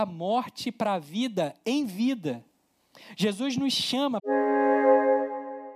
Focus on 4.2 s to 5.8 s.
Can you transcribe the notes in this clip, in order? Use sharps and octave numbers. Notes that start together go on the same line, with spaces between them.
C#4 G#4 C5 D#5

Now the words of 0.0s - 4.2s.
morte para a vida em vida. Jesus nos chama